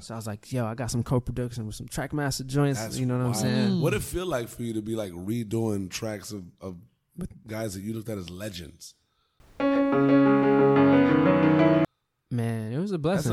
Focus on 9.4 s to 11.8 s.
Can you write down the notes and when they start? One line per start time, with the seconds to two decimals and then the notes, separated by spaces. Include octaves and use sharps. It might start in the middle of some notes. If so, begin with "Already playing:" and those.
9.60 C#4
9.76 C#4
9.92 C#3
10.09 C#4
10.26 G#3
10.43 G#3
10.59 C#3
10.76 F#2
10.93 B3
11.09 D#3
11.26 F#3
11.43 D#3
11.59 E4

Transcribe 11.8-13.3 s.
Man, it was a blessing.